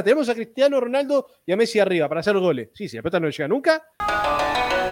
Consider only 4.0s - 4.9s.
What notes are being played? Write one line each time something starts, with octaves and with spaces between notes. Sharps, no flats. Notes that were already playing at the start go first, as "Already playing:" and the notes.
Already playing: G#4
G#3
D3
D3
B3
F#3